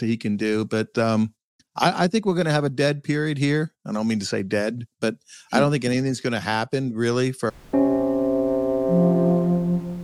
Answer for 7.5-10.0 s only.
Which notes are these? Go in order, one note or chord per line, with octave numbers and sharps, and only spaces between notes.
C3 C#4
F3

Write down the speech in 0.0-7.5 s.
that he can do. But um, I, I think we're going to have a dead period here. I don't mean to say dead, but I don't think anything's going to happen really for